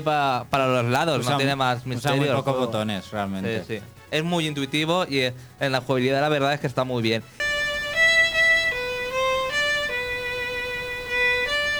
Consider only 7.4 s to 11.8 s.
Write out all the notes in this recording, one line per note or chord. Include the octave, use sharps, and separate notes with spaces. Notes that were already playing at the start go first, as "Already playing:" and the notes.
Already playing: D5
E5
E5
B4
C5
D5
B4
B4
D5